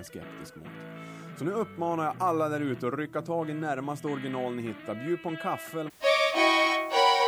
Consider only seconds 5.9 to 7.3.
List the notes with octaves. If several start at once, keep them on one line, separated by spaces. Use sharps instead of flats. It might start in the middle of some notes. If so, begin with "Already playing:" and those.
C#5 D#5 D6
E4 F#4 D#5 G5 C#6
A#4 C#5 F#5 G5 B5